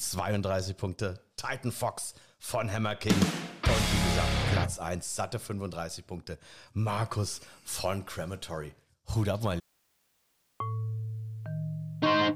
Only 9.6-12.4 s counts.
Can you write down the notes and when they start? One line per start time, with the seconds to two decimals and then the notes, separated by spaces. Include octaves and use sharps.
10.60 A2
11.46 D#3
12.03 D#4 C5 C#6